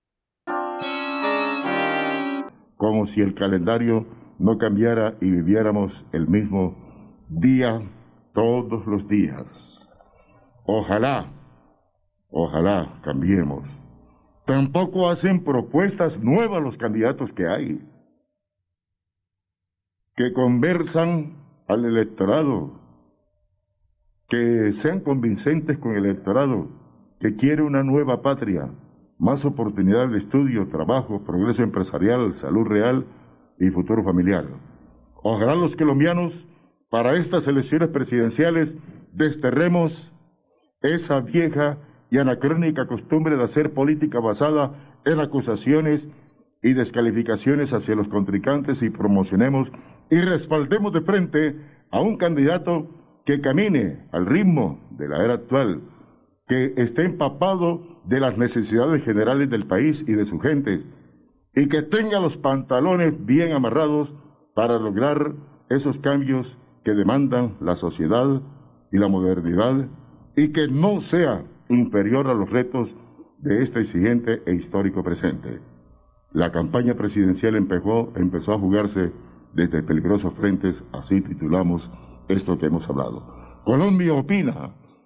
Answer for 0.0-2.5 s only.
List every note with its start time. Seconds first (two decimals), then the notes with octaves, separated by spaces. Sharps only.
0.47 C4 D4 F4
0.82 C#4 E6
1.22 G#3 D5 A#5
1.64 D#3 G3 C4 F4 G4